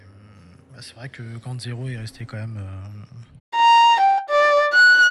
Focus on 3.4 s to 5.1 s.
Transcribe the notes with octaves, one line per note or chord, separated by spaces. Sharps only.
A#5
G5
D5
F#6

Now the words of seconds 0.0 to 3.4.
bah, c'est vrai que quand Zero est resté quand même euh,